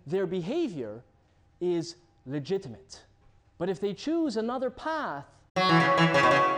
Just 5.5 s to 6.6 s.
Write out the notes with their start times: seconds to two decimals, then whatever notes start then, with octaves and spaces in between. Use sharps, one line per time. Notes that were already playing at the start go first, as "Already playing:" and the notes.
5.56 F#3
5.69 E3
5.80 C#3
5.98 E3
6.14 C#3
6.23 B2
6.31 C#3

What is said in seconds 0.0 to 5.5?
their behavior is legitimate. But if they choose another path,